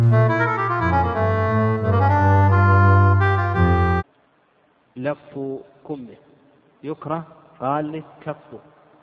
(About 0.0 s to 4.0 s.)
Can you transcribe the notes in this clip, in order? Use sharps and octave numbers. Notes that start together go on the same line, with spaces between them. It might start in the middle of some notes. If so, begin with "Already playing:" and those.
Already playing: A#2
A3
E4
A#4
A4
G4
F4
F2 E4
C#4
A#3
G2 A3
A2
G2 A3
A#3
C#4
D4
G2
F4
G4
F4
F2 G4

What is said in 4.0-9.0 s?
لف كمه. يكره قال كفه